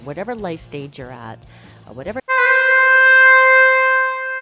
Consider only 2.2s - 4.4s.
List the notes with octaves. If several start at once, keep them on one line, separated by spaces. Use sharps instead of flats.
C5
B4
C5